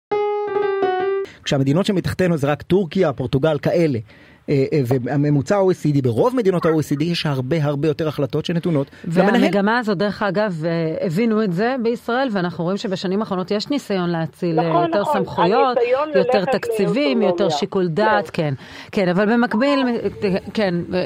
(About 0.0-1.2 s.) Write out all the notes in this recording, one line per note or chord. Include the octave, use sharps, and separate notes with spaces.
G#4
G4
G#4
G4
F#4
G4